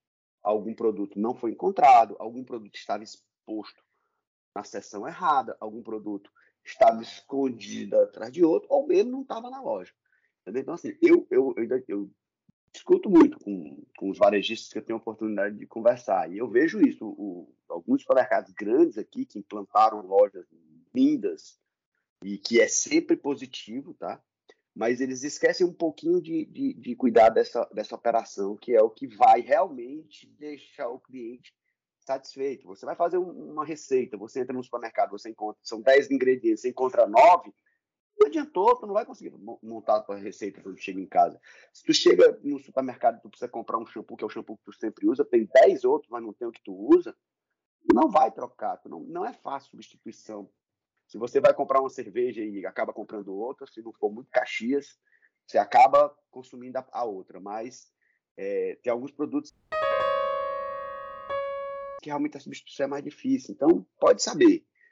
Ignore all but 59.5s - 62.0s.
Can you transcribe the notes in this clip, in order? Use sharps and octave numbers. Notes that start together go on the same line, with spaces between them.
D#5
C#5
C5
C#5
C#5